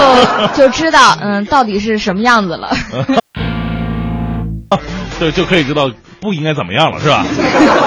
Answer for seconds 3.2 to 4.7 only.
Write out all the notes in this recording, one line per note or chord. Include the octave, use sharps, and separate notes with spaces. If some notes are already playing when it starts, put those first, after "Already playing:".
A1 F2 A#3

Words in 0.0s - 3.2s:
就就就知道嗯到底是什么样子了，